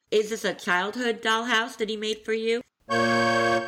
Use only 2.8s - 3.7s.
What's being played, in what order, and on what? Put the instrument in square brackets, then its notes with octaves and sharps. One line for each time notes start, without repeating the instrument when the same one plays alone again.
[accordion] A#2 A#3 C#5 C#6 G6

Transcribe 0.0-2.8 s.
Is this a childhood dollhouse that he made for you?